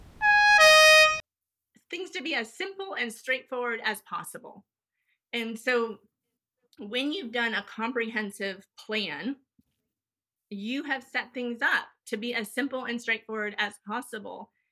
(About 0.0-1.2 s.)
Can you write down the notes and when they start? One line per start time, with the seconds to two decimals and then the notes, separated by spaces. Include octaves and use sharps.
0.23 G#5
0.59 D#5